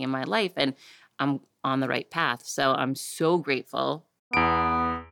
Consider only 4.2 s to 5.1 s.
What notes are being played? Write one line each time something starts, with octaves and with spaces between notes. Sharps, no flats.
E2 B3 D7